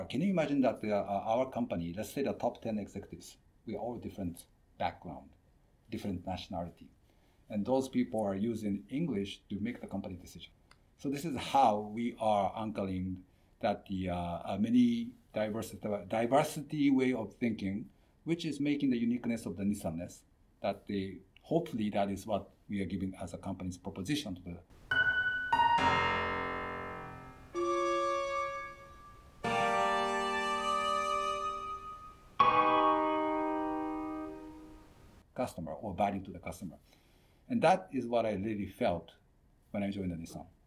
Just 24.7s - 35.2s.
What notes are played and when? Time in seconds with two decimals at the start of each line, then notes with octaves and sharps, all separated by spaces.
24.91 F#6
25.52 A#5
25.78 F1
27.55 F4 C#5 D6
29.44 G3 A#3 D5 A5
30.58 D#6
32.40 D#4 G4 B4 G#5 C#6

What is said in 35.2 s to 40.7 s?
customer or value to the customer. And that is what I really felt when I joined the Nissan.